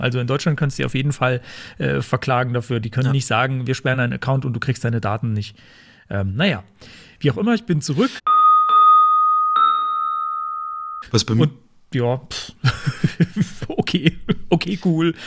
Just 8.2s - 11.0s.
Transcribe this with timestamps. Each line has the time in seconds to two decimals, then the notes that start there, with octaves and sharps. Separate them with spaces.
8.27 D#6
8.69 D#6
9.56 E6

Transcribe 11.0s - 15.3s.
Was bei mir- ja, pff, okay, okay, cool.